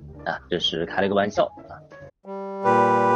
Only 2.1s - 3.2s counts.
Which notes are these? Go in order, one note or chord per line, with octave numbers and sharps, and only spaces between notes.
G3
A#2 G4 B4